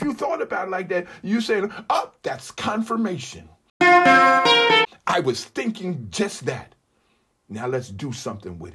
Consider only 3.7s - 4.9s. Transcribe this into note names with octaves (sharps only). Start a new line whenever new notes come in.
F4
C4
A#4
A4